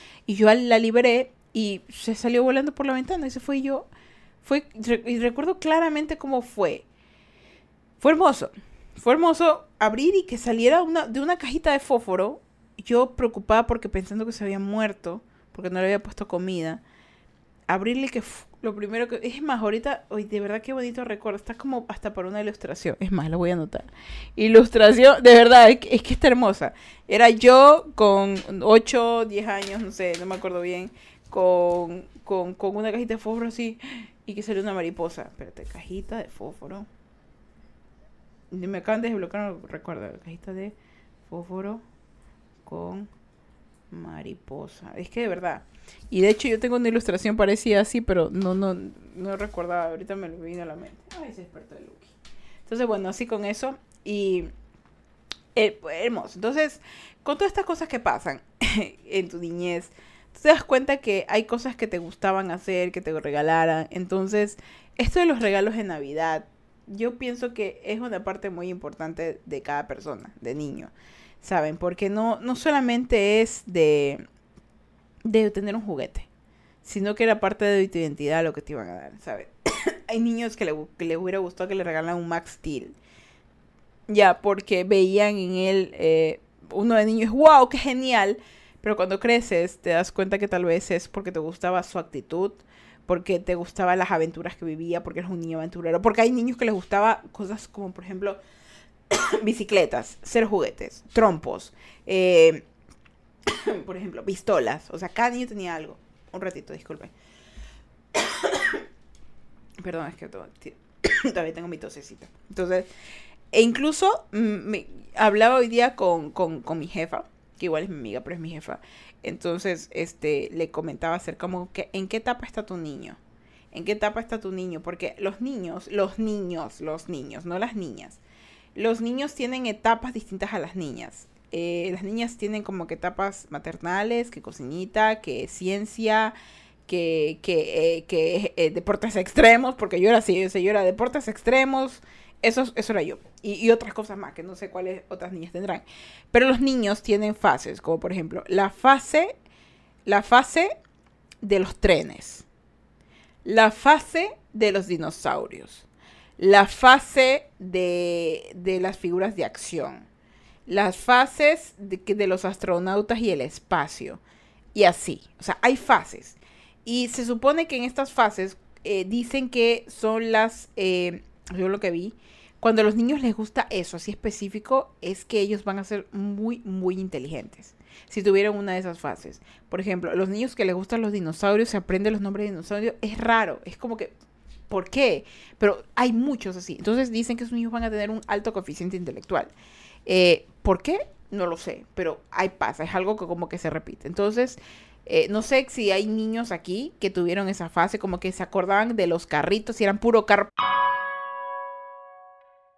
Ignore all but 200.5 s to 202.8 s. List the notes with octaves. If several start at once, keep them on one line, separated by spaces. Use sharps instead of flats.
C#5 F#5 B5 C#6 D#6